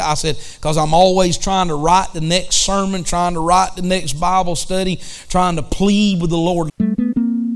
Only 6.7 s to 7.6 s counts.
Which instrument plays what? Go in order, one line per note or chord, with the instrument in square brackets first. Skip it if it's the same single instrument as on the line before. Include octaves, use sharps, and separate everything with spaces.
[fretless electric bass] G3 A3
A3 B3
A#3 C4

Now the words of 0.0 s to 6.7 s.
I said, because I'm always trying to write the next sermon, trying to write the next Bible study, trying to plead with the Lord.